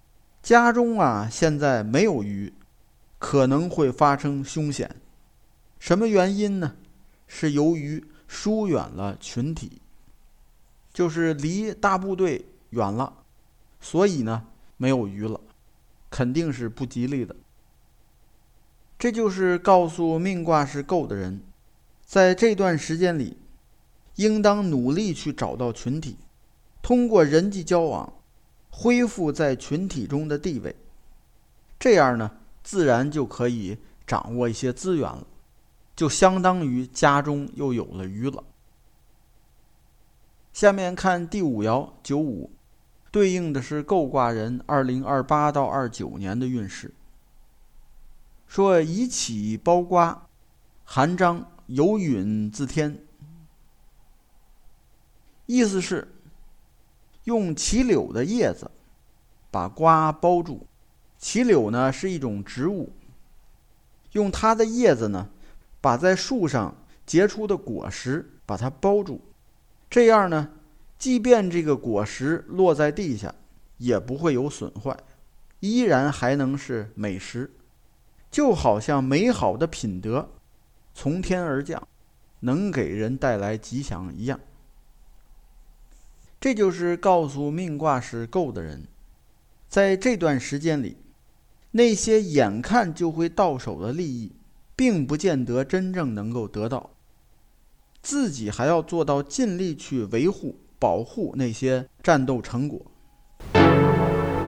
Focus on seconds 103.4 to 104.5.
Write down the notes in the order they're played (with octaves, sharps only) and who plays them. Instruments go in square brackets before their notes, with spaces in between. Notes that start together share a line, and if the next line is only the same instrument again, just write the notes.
[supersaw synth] F#2 C#3 E3 A4